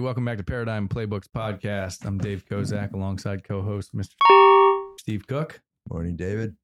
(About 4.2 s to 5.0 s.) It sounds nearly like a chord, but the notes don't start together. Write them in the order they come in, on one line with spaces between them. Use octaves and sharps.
C#6 A#5 G4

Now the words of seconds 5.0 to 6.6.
Steve Cook. Morning, David.